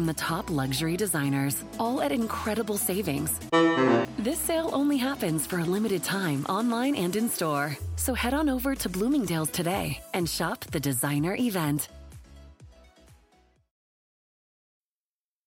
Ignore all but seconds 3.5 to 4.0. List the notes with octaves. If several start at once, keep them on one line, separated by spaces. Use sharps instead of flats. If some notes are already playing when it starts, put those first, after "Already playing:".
E3
C3
A#2